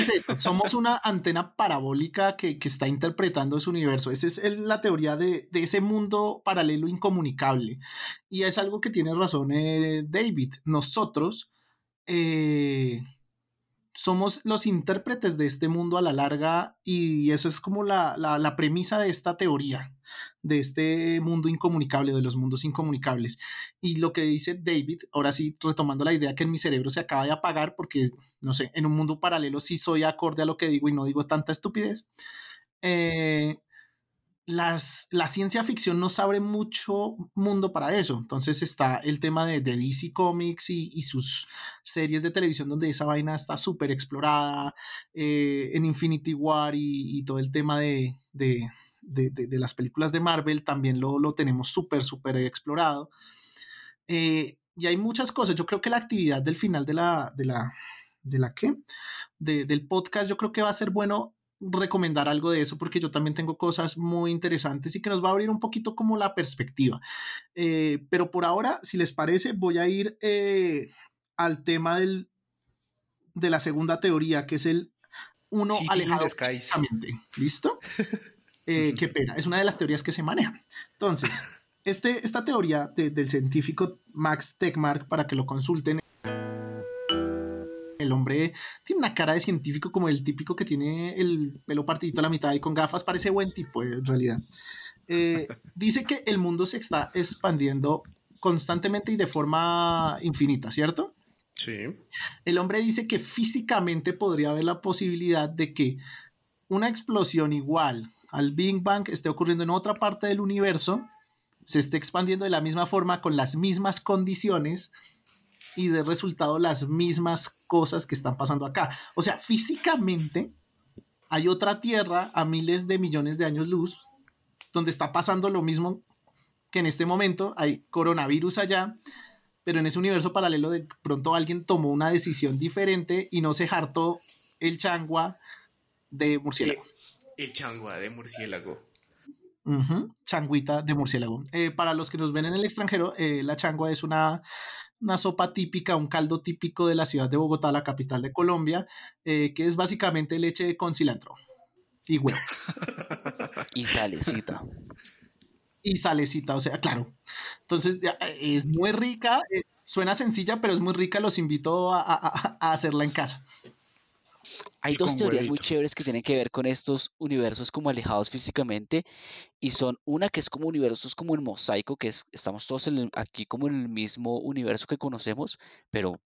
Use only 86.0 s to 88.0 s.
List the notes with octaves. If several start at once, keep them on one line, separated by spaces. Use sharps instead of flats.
A2 B3 B4 D#5
E2 G3 E4 G5